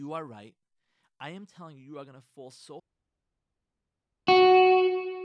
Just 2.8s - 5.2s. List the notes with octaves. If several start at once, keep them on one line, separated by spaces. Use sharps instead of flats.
F#4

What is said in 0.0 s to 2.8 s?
you are right. I am telling you, you are going to fall so